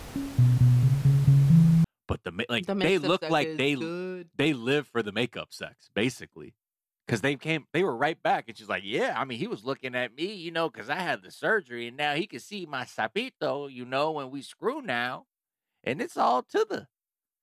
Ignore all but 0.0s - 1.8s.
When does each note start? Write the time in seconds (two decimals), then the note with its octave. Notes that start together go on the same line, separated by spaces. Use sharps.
0.16 C#4
0.38 B2
0.60 B2
0.83 C#3
1.05 C#3
1.27 C#3
1.50 E3